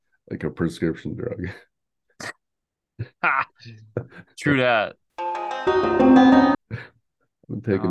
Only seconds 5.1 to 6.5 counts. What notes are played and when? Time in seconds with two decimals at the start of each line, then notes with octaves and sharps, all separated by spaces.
5.18 F3
5.35 G#3
5.51 C4
5.67 D#4 F#4
5.83 F#3 F4
5.99 F#3 C4
6.16 B3 C4
6.32 C#4 D#4